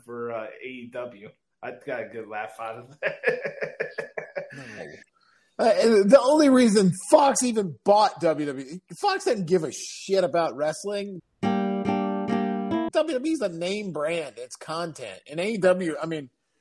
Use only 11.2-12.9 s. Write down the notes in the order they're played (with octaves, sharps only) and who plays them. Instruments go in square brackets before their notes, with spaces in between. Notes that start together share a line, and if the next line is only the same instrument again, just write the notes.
[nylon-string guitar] G3 A#3 D4 G4
G3 A#3 D4 G4
G3 A#3 D4 G4
A#3 E4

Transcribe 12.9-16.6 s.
WWE's a name brand; it's content. And AEW, I mean,